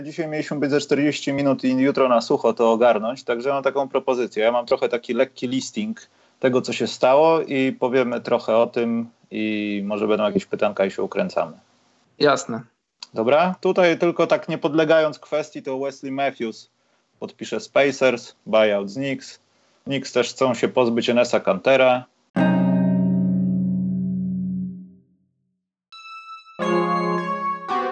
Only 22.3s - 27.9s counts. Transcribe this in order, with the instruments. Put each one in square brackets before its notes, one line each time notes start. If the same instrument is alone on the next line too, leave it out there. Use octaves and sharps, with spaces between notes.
[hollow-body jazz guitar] F#2 C3 D#4
[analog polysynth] E6
F3 G#3 C#5 C7
C#5
B3 C4 F#4 G4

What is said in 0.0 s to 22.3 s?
Dzisiaj mieliśmy być ze 40 minut i jutro na sucho to ogarnąć, także mam taką propozycję. Ja mam trochę taki lekki listing tego, co się stało i powiemy trochę o tym i może będą jakieś pytanka i się ukręcamy. Jasne. Dobra, tutaj tylko tak nie podlegając kwestii, to Wesley Matthews podpisze Spacers, buyout z Knicks. Knicks też chcą się pozbyć Enesa Cantera.